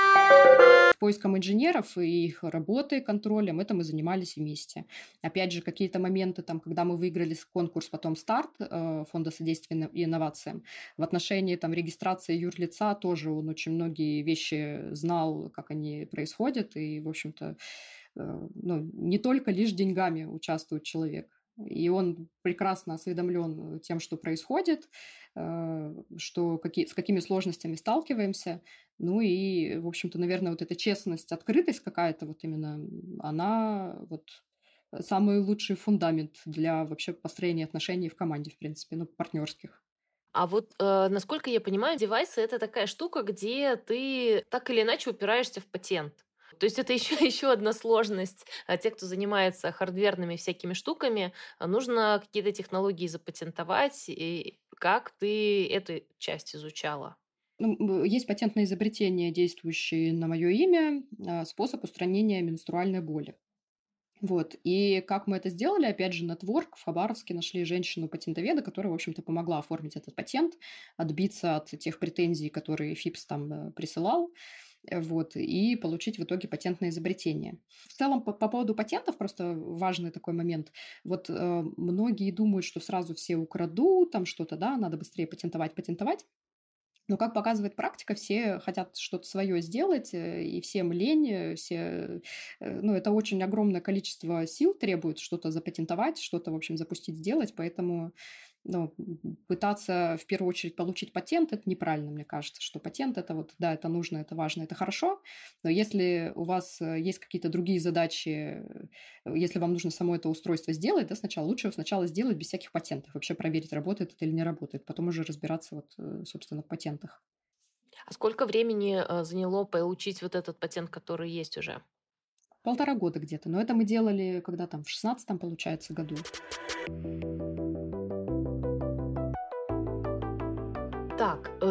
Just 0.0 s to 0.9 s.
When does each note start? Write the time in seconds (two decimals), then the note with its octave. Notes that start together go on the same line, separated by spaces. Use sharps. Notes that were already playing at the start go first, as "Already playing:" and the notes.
Already playing: G4
0.16 G5
0.30 C#5
0.45 C5
0.59 F4 B4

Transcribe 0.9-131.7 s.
в поиском инженеров и их работы, контролем, это мы занимались вместе. Опять же, какие-то моменты там, когда мы выиграли конкурс, потом старт э, Фонда содействия инновациям. В отношении там, регистрации юрлица тоже он очень многие вещи знал, как они происходят, и, в общем-то, э, ну, не только лишь деньгами участвует человек. И он прекрасно осведомлен тем, что происходит, э, что какие, с какими сложностями сталкиваемся. Ну и, в общем-то, наверное, вот эта честность, открытость какая-то вот именно, она вот самый лучший фундамент для вообще построения отношений в команде, в принципе, ну, партнерских. А вот, э, насколько я понимаю, девайсы это такая штука, где ты так или иначе упираешься в патент. То есть это еще, еще одна сложность. А те, кто занимается хардверными всякими штуками, нужно какие-то технологии запатентовать. И как ты эту часть изучала? Ну, есть патентное изобретение, действующее на мое имя, а, способ устранения менструальной боли. Вот. И как мы это сделали, опять же, Network в Хабаровске нашли женщину-патентоведа, которая, в общем-то, помогла оформить этот патент, отбиться от тех претензий, которые ФИПС там э, присылал вот, и получить в итоге патентное изобретение. В целом, по, по поводу патентов, просто важный такой момент. Вот э, многие думают, что сразу все украдут, там что-то, да, надо быстрее патентовать, патентовать. Но, как показывает практика, все хотят что-то свое сделать, э, и всем лень, э, все, э, ну, это очень огромное количество сил требует что-то запатентовать, что-то, в общем, запустить, сделать, поэтому ну, пытаться в первую очередь получить патент, это неправильно, мне кажется, что патент это вот, да, это нужно, это важно, это хорошо, но если у вас э, есть какие-то другие задачи, э, если вам нужно само это устройство сделать, да, сначала лучше сначала сделать без всяких патентов, вообще проверить, работает это или не работает, потом уже разбираться вот, э, собственно, в патентах. А сколько времени заняло получить вот этот патент, который есть уже? Полтора года где-то, но это мы делали, когда там в 16 получается, году. Так, э,